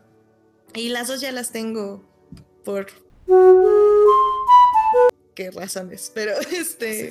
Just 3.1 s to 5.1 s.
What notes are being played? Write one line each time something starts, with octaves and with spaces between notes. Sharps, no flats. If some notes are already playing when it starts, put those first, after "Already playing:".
F#4
G#4
C6
B5
A5
B4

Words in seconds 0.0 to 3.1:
Y las dos ya las tengo por